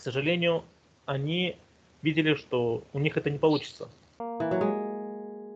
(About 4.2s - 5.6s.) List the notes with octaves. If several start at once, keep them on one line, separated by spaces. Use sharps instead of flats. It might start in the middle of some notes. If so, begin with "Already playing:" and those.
Already playing: A#3
E3
F#3
G#3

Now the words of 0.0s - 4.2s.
сожалению, они видели, что у них это не получится